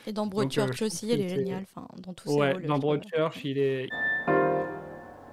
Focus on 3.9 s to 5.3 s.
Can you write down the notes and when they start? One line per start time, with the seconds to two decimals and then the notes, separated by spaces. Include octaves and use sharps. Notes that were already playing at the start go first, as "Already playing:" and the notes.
Already playing: A6
4.27 D#3 G3 C4 F4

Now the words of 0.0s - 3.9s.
et dans Broadchurch aussi il est génial enfin dans tous ouais, dans Broadchurch il est